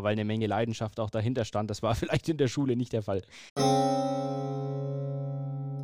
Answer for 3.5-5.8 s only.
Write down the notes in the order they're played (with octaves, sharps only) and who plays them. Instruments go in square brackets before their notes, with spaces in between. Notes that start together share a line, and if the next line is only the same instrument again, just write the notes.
[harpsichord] C#3 C4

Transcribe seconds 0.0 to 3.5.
weil eine Menge Leidenschaft auch dahinter stand. Das war vielleicht in der Schule nicht der Fall.